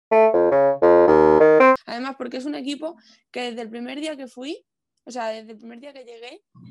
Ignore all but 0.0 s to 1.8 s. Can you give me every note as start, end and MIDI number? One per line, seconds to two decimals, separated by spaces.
0.12 0.26 57
0.33 0.51 41
0.51 0.70 49
0.82 1.07 41
1.08 1.38 39
1.40 1.57 51
1.60 1.71 60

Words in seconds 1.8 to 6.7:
Además, porque es un equipo que desde el primer día que fui, o sea, desde el primer día que llegué,